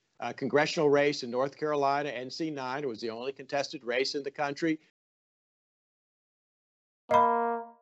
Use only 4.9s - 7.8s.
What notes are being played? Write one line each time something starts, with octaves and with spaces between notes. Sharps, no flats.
A#3 D#5 B5